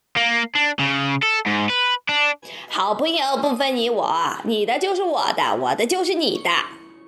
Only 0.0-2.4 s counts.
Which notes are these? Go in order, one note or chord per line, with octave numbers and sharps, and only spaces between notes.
A#3
D4
C#3
A4
G#2
B4
D4